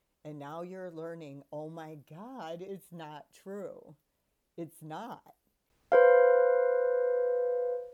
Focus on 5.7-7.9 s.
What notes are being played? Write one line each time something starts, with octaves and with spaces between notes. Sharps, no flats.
B4 C5 F5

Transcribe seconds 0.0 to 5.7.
And now you're learning, oh my God, it's not true. It's not.